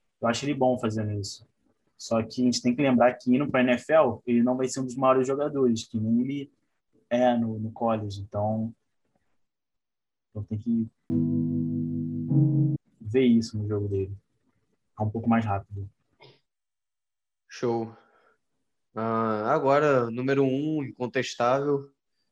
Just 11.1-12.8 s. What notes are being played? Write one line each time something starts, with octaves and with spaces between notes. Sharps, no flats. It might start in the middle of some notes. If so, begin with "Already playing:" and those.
Already playing: G#2 D#3 G#3 B3 E4
C#3 E3 A3 C4 D#4